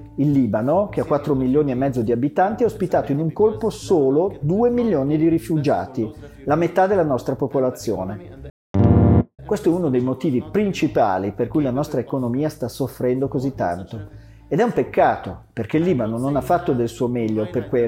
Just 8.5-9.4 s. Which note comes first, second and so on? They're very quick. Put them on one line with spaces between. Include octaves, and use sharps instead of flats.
G2 A#2 E2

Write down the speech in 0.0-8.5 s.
Il Libano, che ha 4 milioni e mezzo di abitanti, ha ospitato in un colpo solo 2 milioni di rifugiati, la metà della nostra popolazione.